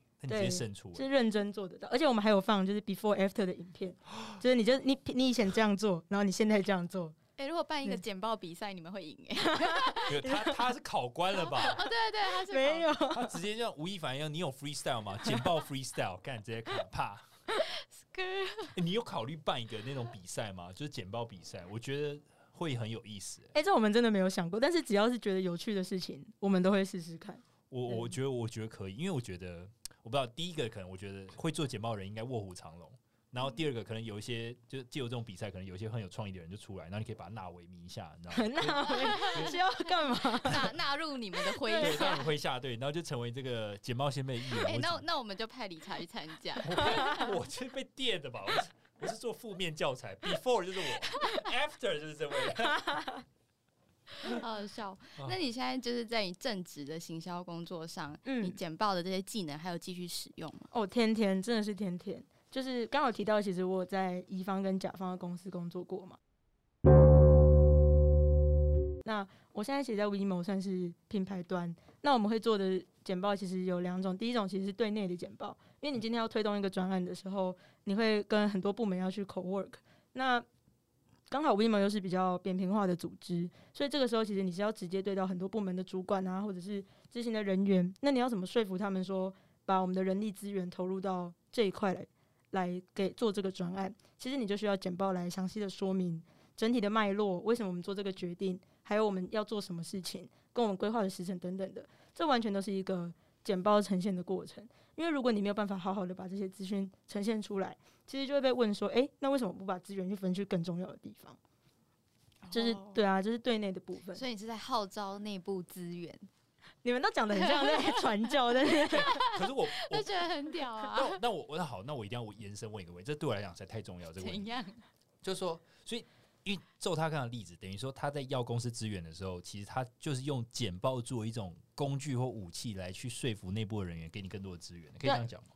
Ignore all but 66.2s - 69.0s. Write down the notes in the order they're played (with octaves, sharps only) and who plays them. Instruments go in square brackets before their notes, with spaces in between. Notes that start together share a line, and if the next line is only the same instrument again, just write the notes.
[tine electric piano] D2 C#4 F#4 C5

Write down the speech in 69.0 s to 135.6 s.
那我现在其实，在 WeMo 算是品牌端。那我们会做的简报其实有两种，第一种其实是对内的简报，因为你今天要推动一个专案的时候，你会跟很多部门要去 co work。那 刚好 WeMo 又是比较扁平化的组织，所以这个时候其实你是要直接对到很多部门的主管啊，或者是执行的人员。那你要怎么说服他们说，把我们的人力资源投入到这一块来？来给做这个专案，其实你就需要简报来详细的说明整体的脉络，为什么我们做这个决定，还有我们要做什么事情，跟我们规划的时程等等的，这完全都是一个简报呈现的过程。因为如果你没有办法好好的把这些资讯呈现出来，其实就会被问说，诶，那为什么不把资源去分去更重要的地方？就是对啊，就是对内的部分。所以你是在号召内部资源。你们都讲的很像 在传教，但是可是我就觉得很屌啊。那那我我那好，那我一定要延伸问一个问题，这对我来讲实在太重要。这个怎样？就是说，所以。因为就他刚的例子，等于说他在要公司资源的时候，其实他就是用简报作为一种工具或武器来去说服内部的人员给你更多的资源，可以这样讲吗？